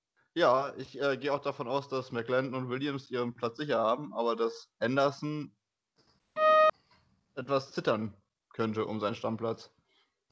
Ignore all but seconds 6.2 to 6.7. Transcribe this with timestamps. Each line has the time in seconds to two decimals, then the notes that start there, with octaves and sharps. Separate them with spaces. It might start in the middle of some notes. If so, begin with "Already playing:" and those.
6.39 D#5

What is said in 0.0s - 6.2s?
Ja, ich äh, gehe auch davon aus, dass McLendon und Williams ihren Platz sicher haben, aber dass Anderson